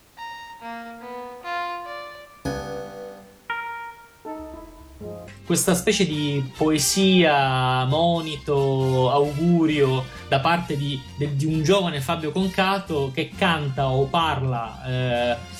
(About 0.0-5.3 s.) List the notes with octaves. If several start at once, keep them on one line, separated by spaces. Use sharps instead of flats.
A#5
A#3
B3
F4
D5
C#2 G2 B3 G#5
A#4
D#4 A4
C#2
F1 E4
C#2
G2 F3 G#3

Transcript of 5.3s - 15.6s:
questa specie di poesia, monito, augurio da parte di, de- di un giovane Fabio Concato che canta o parla eh,